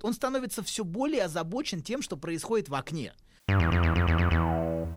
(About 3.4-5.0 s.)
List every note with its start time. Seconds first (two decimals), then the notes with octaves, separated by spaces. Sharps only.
3.49 G2
3.60 E2
3.72 F2
3.83 E2
3.96 F2
4.07 E2
4.18 F2
4.31 E2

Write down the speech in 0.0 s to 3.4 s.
Он становится все более озабочен тем, что происходит в окне.